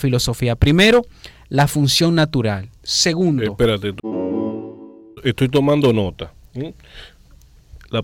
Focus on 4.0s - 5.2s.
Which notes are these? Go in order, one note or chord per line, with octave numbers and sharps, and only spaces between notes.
A2
F#2
A2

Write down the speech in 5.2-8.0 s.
estoy tomando nota. La